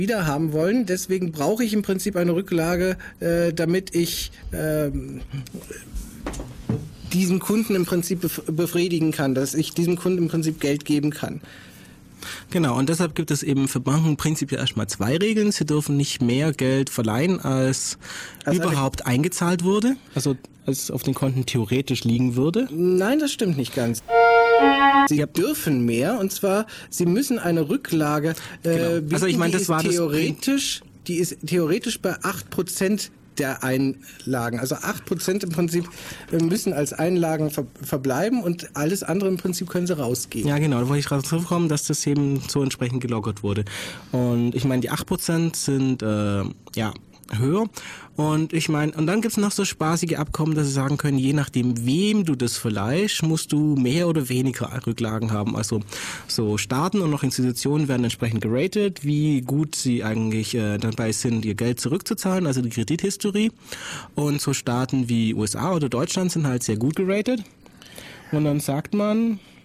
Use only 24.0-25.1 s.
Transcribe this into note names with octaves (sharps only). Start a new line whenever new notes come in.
A#4 F5
C#4